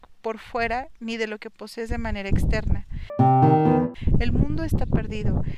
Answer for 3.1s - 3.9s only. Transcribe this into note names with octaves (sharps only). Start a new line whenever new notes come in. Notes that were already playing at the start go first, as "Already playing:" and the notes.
Already playing: D5
C3
D#3
E2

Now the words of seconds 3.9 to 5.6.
El mundo está perdido.